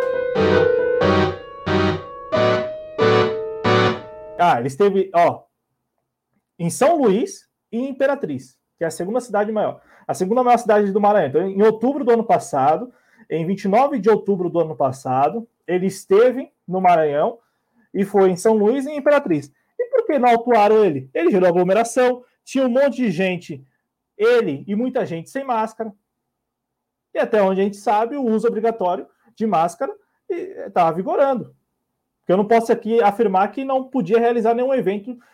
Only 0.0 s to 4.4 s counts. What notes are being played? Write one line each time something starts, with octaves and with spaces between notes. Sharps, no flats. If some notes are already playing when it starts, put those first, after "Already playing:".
Already playing: B4 C5
B4
F#2 D#3 G3 A4
B4
A#4
B4
F#2 D#3 G3 C#5
F#2 D#3 G3
A2 F#3 B3 D4 D#5
A2 F#3 B3 D4 A4
A2 F#3 B3 D4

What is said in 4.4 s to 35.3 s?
Ah, ele esteve, ó, em São Luís e em Imperatriz que é a segunda cidade maior, a segunda maior cidade do Maranhão. Então, em outubro do ano passado, em 29 de outubro do ano passado, ele esteve no Maranhão e foi em São Luís e em Imperatriz. E por que não autuaram ele? Ele gerou aglomeração, tinha um monte de gente, ele e muita gente sem máscara. E até onde a gente sabe, o uso obrigatório de máscara estava vigorando. Porque eu não posso aqui afirmar que não podia realizar nenhum evento,